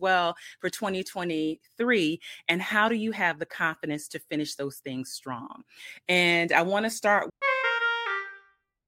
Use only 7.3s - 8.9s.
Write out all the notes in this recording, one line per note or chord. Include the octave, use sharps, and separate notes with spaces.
C#5
C5
A#4
A#4
G4